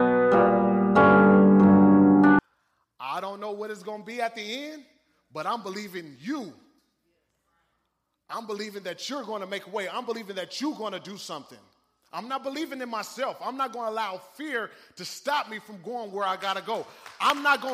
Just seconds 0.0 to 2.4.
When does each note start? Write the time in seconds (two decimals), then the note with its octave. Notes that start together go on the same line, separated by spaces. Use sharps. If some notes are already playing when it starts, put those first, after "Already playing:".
Already playing: B2 F#3 B3
0.32 A#2 G3
0.95 G2 D3 G3 C#4
1.59 G2 F#3
2.23 D4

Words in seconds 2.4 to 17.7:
I don't know what it's going to be at the end, but I'm believing you I'm believing that you're going to make a way. I'm believing that you're going to do something. I'm not believing in myself. I'm not going to allow fear to stop me from going where I got to go. I'm not going